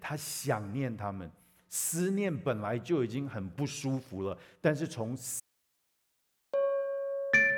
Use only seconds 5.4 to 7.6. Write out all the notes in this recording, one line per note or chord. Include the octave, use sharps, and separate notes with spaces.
C#5
A6 D7